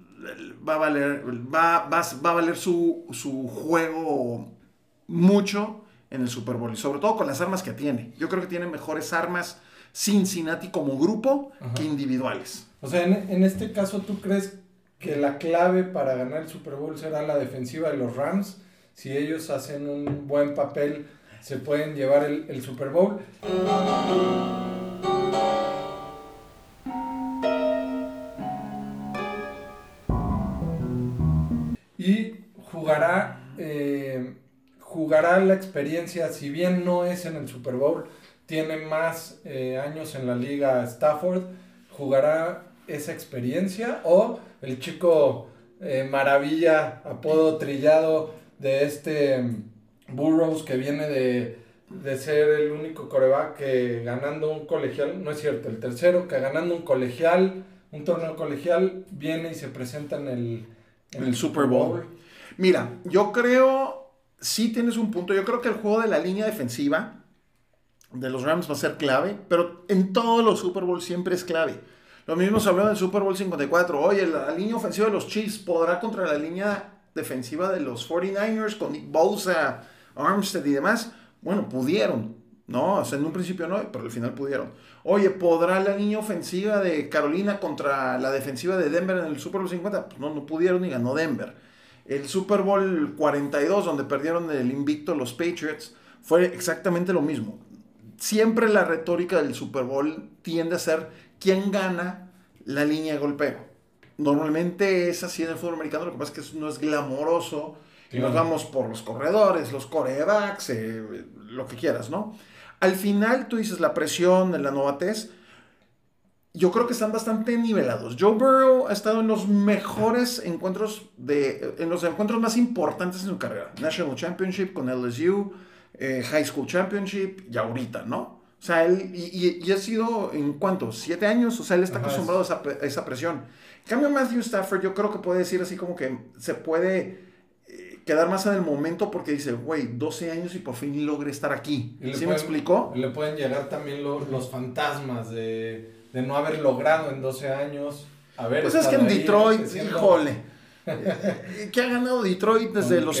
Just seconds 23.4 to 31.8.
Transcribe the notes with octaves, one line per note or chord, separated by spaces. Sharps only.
G#2 F#3
D#3 F#3 G#3 C4 D4 D#4
A1 D3 G#3 B3 G4 A#4
F#2 A#2 F#3 A#3 B3
C#2 F#4 G4
D3 G3 C#4 E4 G4 A#4
C4 F#5 A#5
A#4 D#5 E5
C#3 G#3 F#5
G#4 D5
A1
C2
E3
B2
D#2
A#3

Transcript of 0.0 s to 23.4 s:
va a valer, va, va, a valer su, juego mucho en el Super Bowl, y sobre todo con las armas que tiene. Yo creo que tiene mejores armas Cincinnati como grupo que individuales. O sea, en, en este caso, ¿tú crees que la clave para ganar el Super Bowl será la defensiva de los Rams. Si ellos hacen un buen papel, se pueden llevar el, Super Bowl.